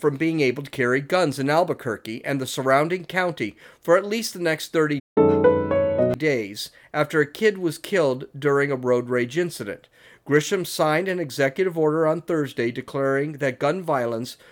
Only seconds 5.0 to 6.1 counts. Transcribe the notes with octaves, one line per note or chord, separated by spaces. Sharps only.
F#2 D#3 G#3 C#4 A4
B4
C#5
B2 F#3 D#5